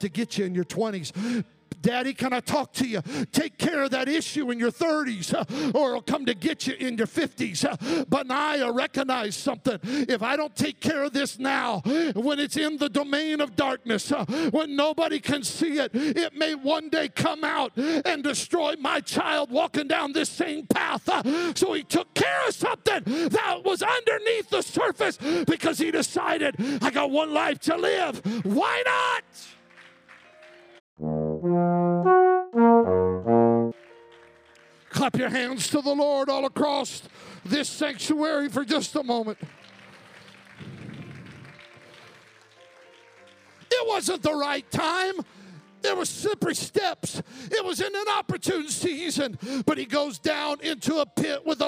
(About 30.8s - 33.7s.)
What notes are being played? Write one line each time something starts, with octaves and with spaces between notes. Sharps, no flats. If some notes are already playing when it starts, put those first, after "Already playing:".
D#2
F3
F#4
A#3
F#2
A#2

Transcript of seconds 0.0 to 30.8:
to get you in your 20s. Daddy, can I talk to you? Take care of that issue in your 30s, uh, or it'll come to get you in your 50s. Uh, Benaiah recognized something. If I don't take care of this now, when it's in the domain of darkness, uh, when nobody can see it, it may one day come out and destroy my child walking down this same path. So he took care of something that was underneath the surface because he decided, I got one life to live. Why not?